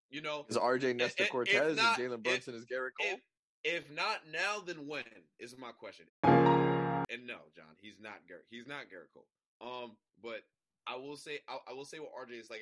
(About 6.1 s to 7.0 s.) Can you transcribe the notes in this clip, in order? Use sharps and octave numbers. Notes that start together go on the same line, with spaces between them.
C#2 C#3 F3 A#3 G#5
A#5